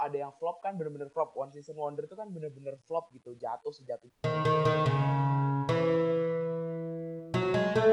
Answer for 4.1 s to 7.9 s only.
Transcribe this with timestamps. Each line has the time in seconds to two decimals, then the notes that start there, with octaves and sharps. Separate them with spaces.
4.24 D#3
4.45 D#3
4.65 D#3
4.86 C#3
5.69 E3
7.34 F#3
7.54 G#3
7.76 A3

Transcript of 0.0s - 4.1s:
ada yang flop kan bener-bener flop. One season wonder itu kan bener-bener flop gitu jatuh sejatuh